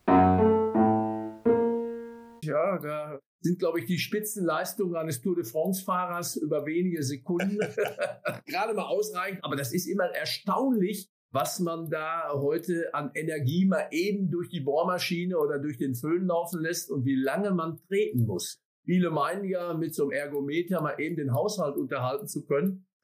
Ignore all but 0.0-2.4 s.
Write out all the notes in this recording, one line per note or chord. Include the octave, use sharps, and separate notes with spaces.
F#2
A3
A2
A#3